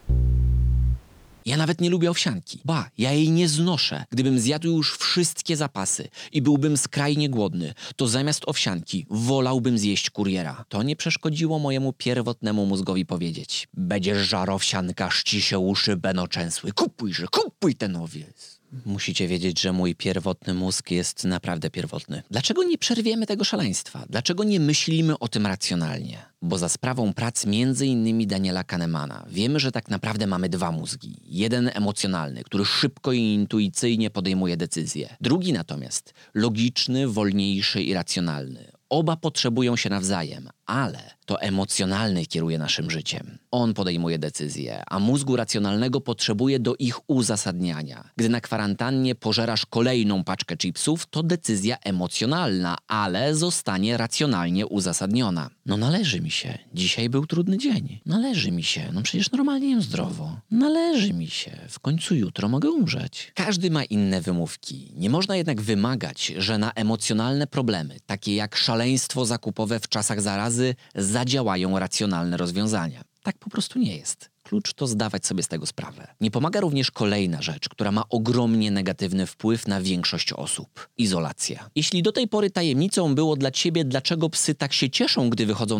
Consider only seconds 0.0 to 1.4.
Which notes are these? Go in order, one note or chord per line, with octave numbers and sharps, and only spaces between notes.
B1